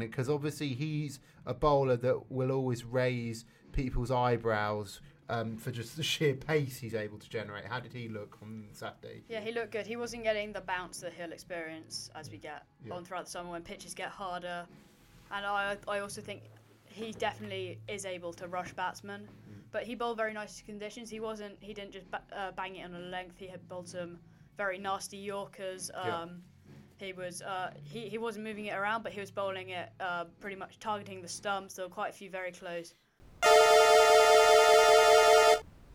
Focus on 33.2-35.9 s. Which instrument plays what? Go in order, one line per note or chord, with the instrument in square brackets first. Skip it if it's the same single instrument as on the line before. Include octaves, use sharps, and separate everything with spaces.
[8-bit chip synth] A4 D#5 F5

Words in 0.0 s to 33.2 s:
Because obviously he's a bowler that will always raise people's eyebrows um, for just the sheer pace he's able to generate. How did he look on Saturday? Yeah, he looked good. He wasn't getting the bounce that he'll experience as we get Yeah. on throughout the summer when pitches get harder. And I, I also think he definitely is able to rush batsmen. But he bowled very nice conditions. He wasn't. He didn't just ba- uh, bang it on a length. He had bowled some very nasty Yorkers. Yeah. Um, He was. Uh, he he wasn't moving it around, but he was bowling it uh, pretty much targeting the stumps. There were quite a few very close